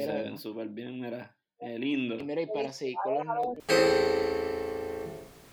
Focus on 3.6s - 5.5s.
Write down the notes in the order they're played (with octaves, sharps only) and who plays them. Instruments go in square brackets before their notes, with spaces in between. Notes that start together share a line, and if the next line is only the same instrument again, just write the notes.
[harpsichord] A1 E2 A2 C4 C5 D#6